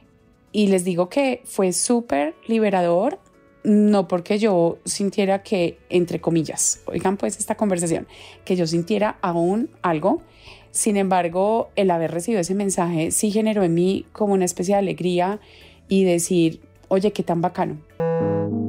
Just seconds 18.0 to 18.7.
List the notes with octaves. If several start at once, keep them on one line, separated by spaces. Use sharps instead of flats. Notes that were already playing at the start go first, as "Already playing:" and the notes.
Already playing: E3
G#2
A#3